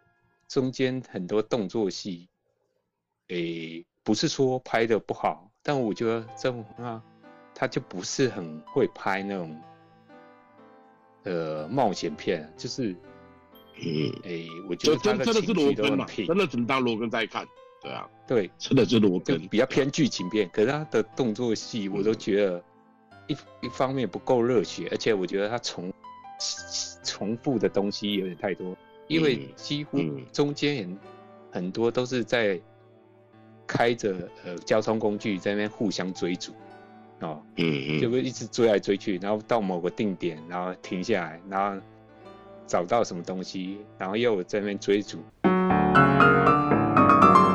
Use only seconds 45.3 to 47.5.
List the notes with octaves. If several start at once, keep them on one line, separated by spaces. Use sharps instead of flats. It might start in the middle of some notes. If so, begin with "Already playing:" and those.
F#3
D2
C#3 E6 F#6
A#3 D#6 F6
D3 D6 E6
A1
G2 C#6 D#6
C#6 D#6
F#3 D6 E6
C6 D6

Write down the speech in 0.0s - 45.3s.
中间很多动作戏。诶、欸，不是说拍的不好，但我觉得这种啊，他就不是很会拍那种呃冒险片，就是嗯，诶、欸，我觉得真的情绪都很平，真的只能当罗根在看，对啊，对，真的是罗根，比较偏剧情片，可是他的动作戏我都觉得一一方面不够热血，而且我觉得他重重复的东西有点太多，因为几乎中间很很多都是在。开着呃交通工具在那边互相追逐，哦，嗯嗯，就会一直追来追去，然后到某个定点，然后停下来，然后找到什么东西，然后又在那边追逐。